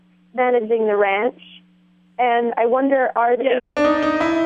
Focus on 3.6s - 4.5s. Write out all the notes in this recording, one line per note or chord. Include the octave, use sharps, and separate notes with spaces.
D4
D#4
D#4
E4